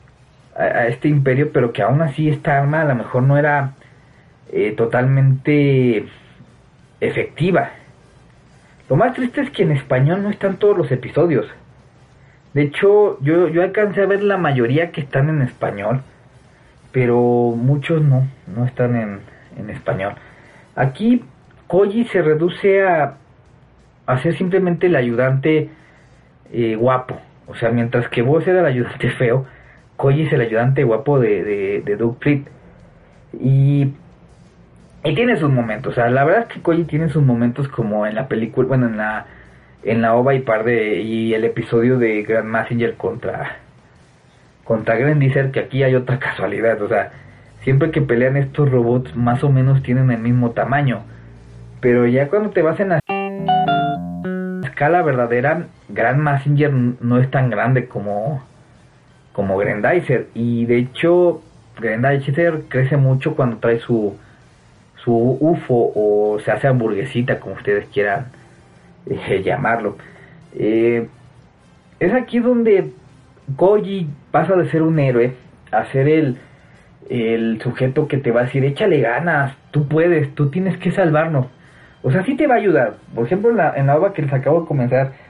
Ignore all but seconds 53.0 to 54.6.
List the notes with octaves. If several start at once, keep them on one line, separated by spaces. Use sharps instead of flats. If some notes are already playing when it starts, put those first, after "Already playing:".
G3 G4
E2
F#5
D3 F5
F2
F#3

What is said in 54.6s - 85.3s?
escala verdadera, Grand Messenger no es tan grande como, como Grandizer. Y de hecho, Grandizer crece mucho cuando trae su, su UFO o se hace hamburguesita, como ustedes quieran eh, llamarlo. Eh, es aquí donde Koji pasa de ser un héroe a ser el, el sujeto que te va a decir, échale ganas, tú puedes, tú tienes que salvarnos. O sea, sí te va a ayudar. Por ejemplo, en la, en la obra que les acabo de comenzar